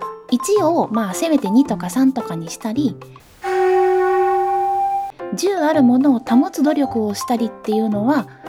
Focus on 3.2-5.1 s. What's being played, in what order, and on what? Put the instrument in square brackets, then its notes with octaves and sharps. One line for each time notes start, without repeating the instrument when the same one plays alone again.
[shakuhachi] F#4 [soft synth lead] G5